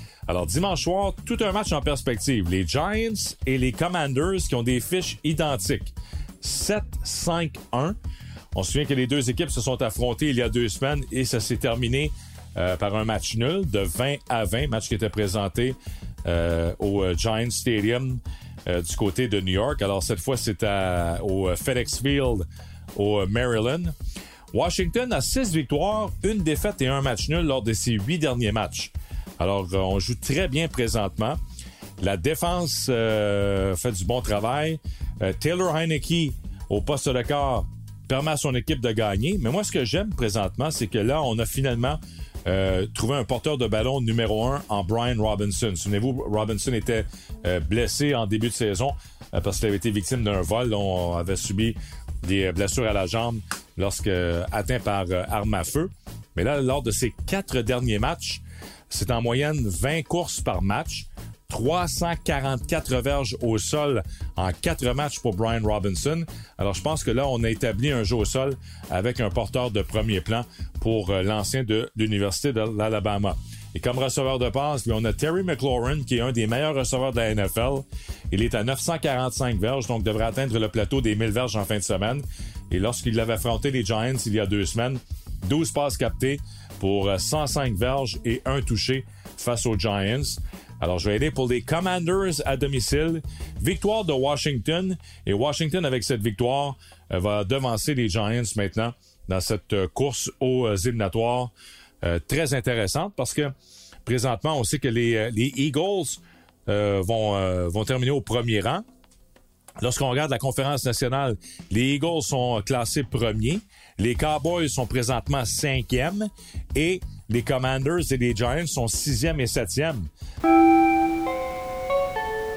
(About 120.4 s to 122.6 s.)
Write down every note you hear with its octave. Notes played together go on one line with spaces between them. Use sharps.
E4 G5
C5 F#5
C#5
A4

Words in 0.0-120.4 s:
Alors, dimanche soir, tout un match en perspective. Les Giants et les Commanders qui ont des fiches identiques. 7-5-1. On se souvient que les deux équipes se sont affrontées il y a deux semaines et ça s'est terminé euh, par un match nul de 20 à 20, match qui était présenté euh, au Giants Stadium euh, du côté de New York. Alors cette fois, c'est au FedEx Field au Maryland. Washington a six victoires, une défaite et un match nul lors de ses huit derniers matchs. Alors, on joue très bien présentement. La défense euh, fait du bon travail. Euh, Taylor Heineke au poste de corps permet à son équipe de gagner. Mais moi, ce que j'aime présentement, c'est que là, on a finalement euh, trouvé un porteur de ballon numéro un en Brian Robinson. Souvenez-vous, Robinson était euh, blessé en début de saison euh, parce qu'il avait été victime d'un vol. On avait subi des blessures à la jambe lorsque atteint par arme à feu. Mais là, lors de ses quatre derniers matchs, c'est en moyenne 20 courses par match. 344 verges au sol en quatre matchs pour Brian Robinson. Alors, je pense que là, on a établi un jeu au sol avec un porteur de premier plan pour euh, l'ancien de l'Université de l'Alabama. Et comme receveur de passe, on a Terry McLaurin, qui est un des meilleurs receveurs de la NFL. Il est à 945 verges, donc devrait atteindre le plateau des 1000 verges en fin de semaine. Et lorsqu'il avait affronté les Giants il y a deux semaines, 12 passes captées pour 105 verges et un touché face aux Giants. Alors, je vais aller pour les Commanders à domicile. Victoire de Washington. Et Washington, avec cette victoire, euh, va devancer les Giants maintenant dans cette euh, course aux euh, éliminatoires. Euh, très intéressante parce que présentement, on sait que les, les Eagles vont, vont terminer au premier rang. Lorsqu'on regarde la conférence nationale, les Eagles sont classés premiers. Les Cowboys sont présentement cinquième et les Commanders et les Giants sont sixième et septième.